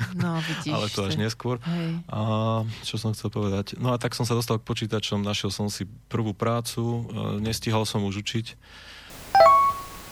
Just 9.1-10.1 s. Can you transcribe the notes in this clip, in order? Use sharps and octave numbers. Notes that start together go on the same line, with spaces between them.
G5
E5
C#6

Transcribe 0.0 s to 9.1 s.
No, vidíš. Ale to až neskôr. Hej. A čo som chcel povedať? No a tak som sa dostal k počítačom, našiel som si prvú prácu, e, nestihal som už učiť.